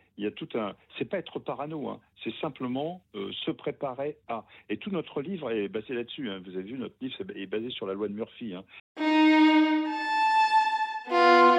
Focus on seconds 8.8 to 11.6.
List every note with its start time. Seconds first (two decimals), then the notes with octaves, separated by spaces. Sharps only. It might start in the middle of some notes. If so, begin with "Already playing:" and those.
8.99 D#4
9.89 A5
11.08 B3 F4